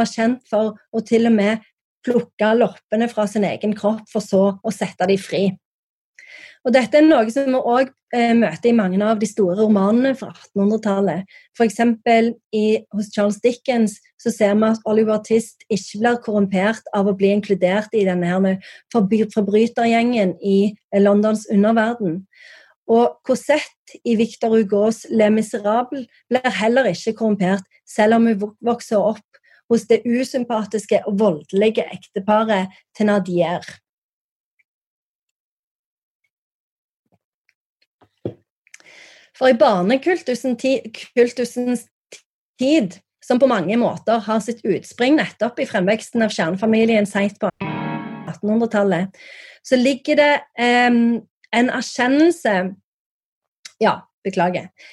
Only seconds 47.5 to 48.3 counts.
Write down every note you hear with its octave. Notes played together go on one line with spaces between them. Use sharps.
D#3 G3 A3 A#3 C#4